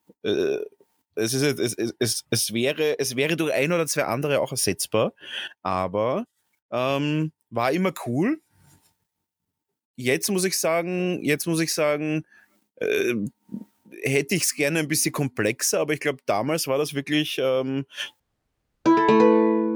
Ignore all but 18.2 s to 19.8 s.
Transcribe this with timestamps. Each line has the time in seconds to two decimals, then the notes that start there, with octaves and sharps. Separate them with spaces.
18.86 E4
18.97 A4
19.08 A3
19.20 B4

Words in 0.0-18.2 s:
äh, es ist, es, es, es, es wäre, es wäre durch ein oder zwei andere auch ersetzbar, aber ähm, war immer cool. Jetzt muss ich sagen, jetzt muss ich sagen, äh, hätte ich es gerne ein bisschen komplexer, aber ich glaube, damals war das wirklich ähm,